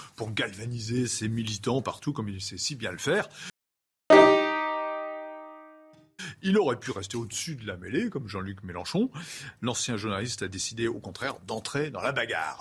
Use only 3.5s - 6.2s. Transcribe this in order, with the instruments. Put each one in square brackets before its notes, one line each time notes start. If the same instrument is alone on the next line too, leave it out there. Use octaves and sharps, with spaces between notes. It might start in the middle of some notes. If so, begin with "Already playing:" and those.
[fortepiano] D#4 G4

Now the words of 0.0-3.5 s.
pour galvaniser ses militants partout comme il sait si bien le faire.